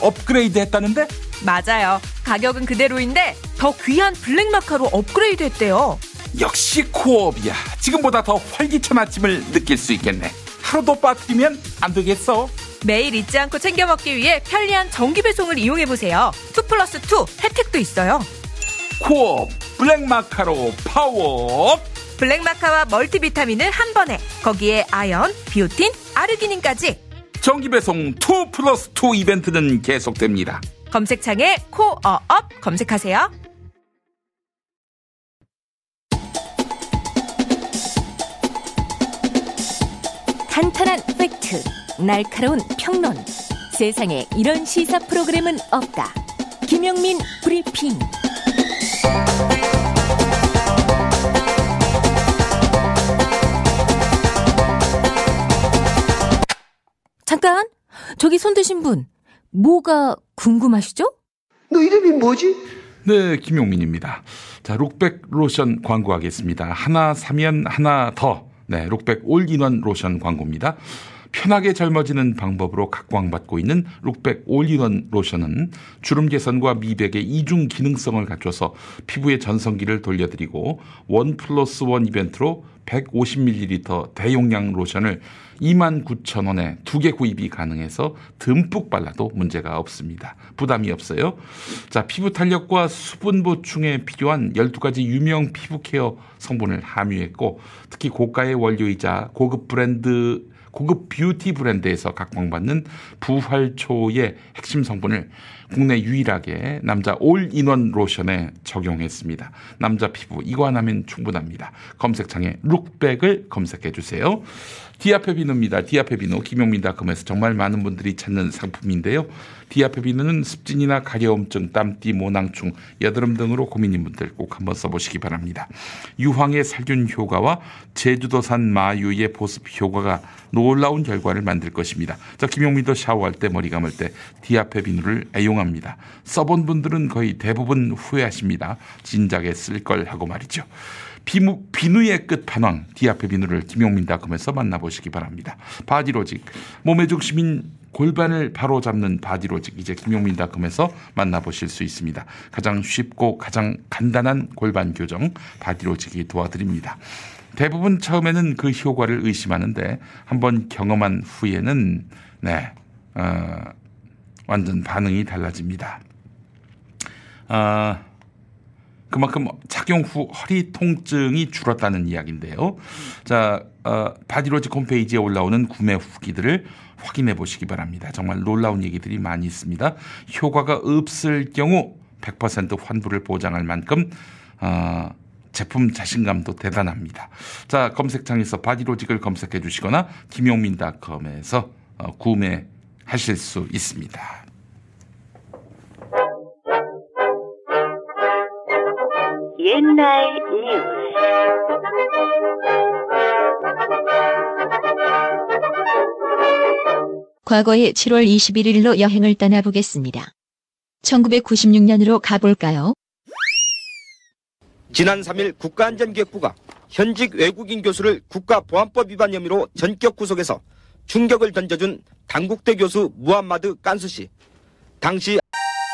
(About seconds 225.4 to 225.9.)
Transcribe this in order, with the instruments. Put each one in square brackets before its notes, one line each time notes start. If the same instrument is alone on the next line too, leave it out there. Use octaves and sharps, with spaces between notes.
[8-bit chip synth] G5 A#5